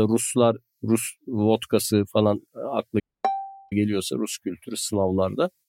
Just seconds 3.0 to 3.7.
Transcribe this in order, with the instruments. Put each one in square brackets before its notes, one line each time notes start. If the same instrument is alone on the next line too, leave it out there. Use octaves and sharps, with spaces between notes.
[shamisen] G5